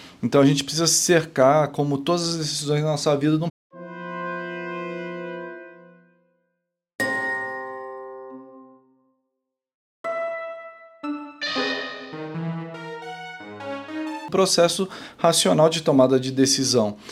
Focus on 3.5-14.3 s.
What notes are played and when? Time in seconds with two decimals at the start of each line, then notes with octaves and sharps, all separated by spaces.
3.73 F3 B3 E4 B4 C5
7.00 C3 A#6
10.04 E5
11.03 D4 E6 E7
11.44 D5 D#5
11.56 C4 G#4 B4
12.12 D#3
12.34 E3
12.74 A#4
13.02 F#5
13.40 G#2
13.60 C#4
13.88 D#4
14.07 A5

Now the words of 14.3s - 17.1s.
processo racional de tomada de decisão.